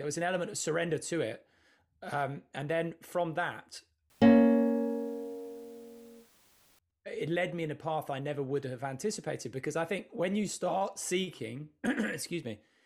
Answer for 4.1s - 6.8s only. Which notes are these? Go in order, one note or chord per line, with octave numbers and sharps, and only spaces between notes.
A#3 C#4